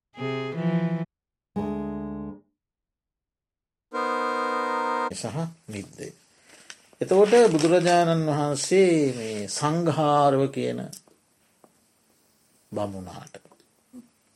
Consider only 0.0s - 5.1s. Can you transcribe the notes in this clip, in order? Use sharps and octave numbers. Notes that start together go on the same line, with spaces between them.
C3 G#4
E3 F3
D2 G#3
B3 D#4 A#4 C5